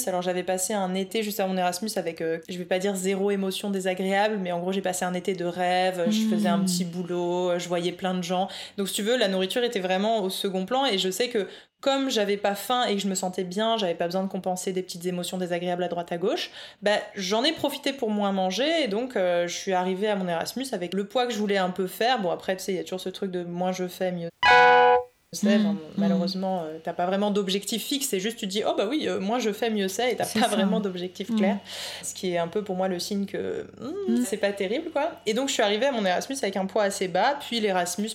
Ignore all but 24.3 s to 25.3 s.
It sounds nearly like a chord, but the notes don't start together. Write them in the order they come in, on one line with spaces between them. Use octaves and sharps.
B5 G#5 F#5 B4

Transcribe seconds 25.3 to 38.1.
c'est. Mmh. malheureusement, euh, t'as pas vraiment d'objectif fixe, c'est juste tu dis oh bah oui, euh, moins je fais, mieux c'est et t'as pas vraiment d'objectif mmh. clair. Ce qui est un peu pour moi le signe que mmh, c'est pas terrible quoi. Et donc je suis arrivée à mon Erasmus avec un poids assez bas, puis l'Erasmus